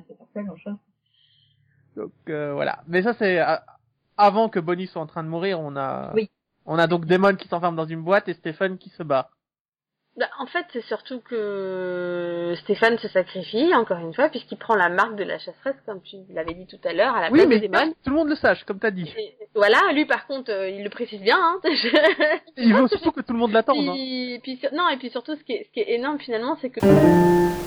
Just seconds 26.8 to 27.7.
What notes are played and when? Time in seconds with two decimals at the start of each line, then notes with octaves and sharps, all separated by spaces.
26.83 G3
26.89 D3
26.96 D#4
27.03 F3